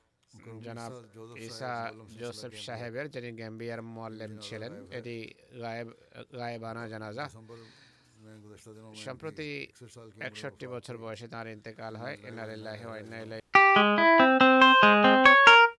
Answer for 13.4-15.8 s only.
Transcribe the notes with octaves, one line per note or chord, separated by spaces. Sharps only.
G4
G#3
E4
C4
C4
C5
G#3
C4
C#5
A#4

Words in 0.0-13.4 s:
জনাব ঈসা জোসেফ সাহেবের যিনি গ্যাম্বিয়ার মোয়াল্লেম ছিলেন এটি গায়েব গায়েবানা জানাজা। সম্প্রতি একষট্টি বছর বয়সে তাঁর ইন্তেকাল হয়। ইনালিল্লাহ ইন্না